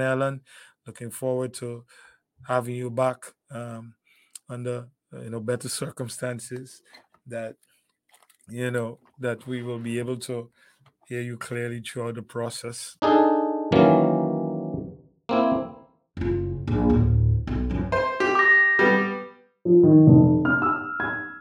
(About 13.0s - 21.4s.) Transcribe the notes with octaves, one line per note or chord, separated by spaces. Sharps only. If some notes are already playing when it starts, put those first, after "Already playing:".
D4 D#4 G#4 A4
D#3 E3 F#3 A#3 C#4
A#3 C4 E4
F#1 F4
A#1
D2 A2
B1
F#2 F3
C5
G4
D6 A#6
G3 B3
F3
D#3
F1
F6
E6
G#6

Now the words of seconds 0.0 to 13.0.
Helen. Looking forward to having you back um, under uh, you know better circumstances that you know that we will be able to hear you clearly throughout the process